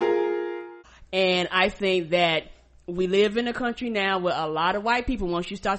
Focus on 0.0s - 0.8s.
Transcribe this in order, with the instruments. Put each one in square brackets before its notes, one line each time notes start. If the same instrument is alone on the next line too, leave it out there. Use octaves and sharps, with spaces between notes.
[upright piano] F4 G#4 A#4